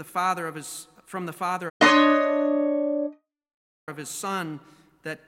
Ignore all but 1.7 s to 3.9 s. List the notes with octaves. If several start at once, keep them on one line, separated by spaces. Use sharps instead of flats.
D4 C#5 D#5 C6 D#6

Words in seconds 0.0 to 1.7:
the father of his, from the father